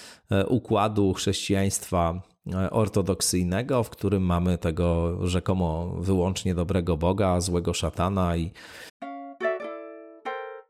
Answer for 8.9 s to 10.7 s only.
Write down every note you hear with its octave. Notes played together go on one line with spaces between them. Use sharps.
C#4 F5
F#4 A4 D5 E5
E4 A4 D5
A4 A#4 C5 G5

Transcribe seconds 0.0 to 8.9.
e, układu chrześcijaństwa e, ortodoksyjnego, w którym mamy tego rzekomo wyłącznie dobrego Boga, złego szatana i,